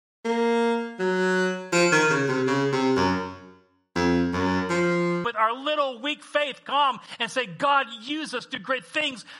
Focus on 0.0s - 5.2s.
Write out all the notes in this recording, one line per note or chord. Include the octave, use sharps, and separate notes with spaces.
A#3
F#3
F3
D#3
C#3
C3
C#3
C3
F#2
F2
F#2
F3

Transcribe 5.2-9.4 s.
with our little weak faith come and say, God, use us, do great things